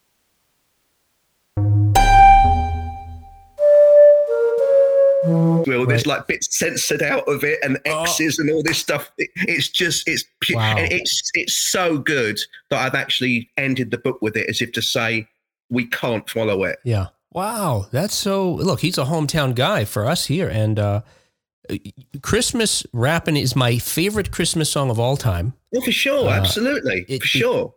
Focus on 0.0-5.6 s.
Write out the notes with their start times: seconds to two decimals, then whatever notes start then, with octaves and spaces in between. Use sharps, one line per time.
1.57 G#2
1.95 D1 G5
2.44 E2
3.59 D5
4.28 A#4
4.59 C#5
5.23 E3